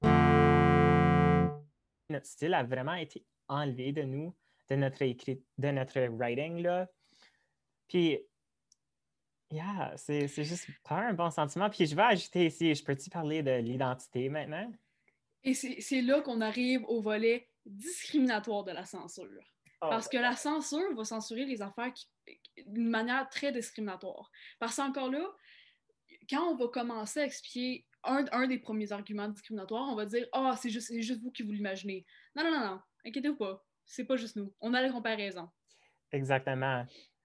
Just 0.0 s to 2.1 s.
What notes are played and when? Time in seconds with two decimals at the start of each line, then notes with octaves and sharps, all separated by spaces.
0.04 F2 D3 F3 A3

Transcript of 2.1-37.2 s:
notre style a vraiment été enlevé de nous, de notre écrit, de notre writing là. Puis Yeah, c'est juste pas un bon sentiment. Puis je vais ajouter ici, je peux-tu parler de l'identité maintenant? Et c'est là qu'on arrive au volet discriminatoire de la censure. Ah, Parce que la censure va censurer les affaires d'une manière très discriminatoire. Parce qu'encore là, quand on va commencer à expliquer un, un des premiers arguments discriminatoires, on va dire Ah, oh, c'est juste, juste vous qui vous l'imaginez. Non, non, non, non, inquiétez-vous pas. C'est pas juste nous. On a la comparaison. Exactement.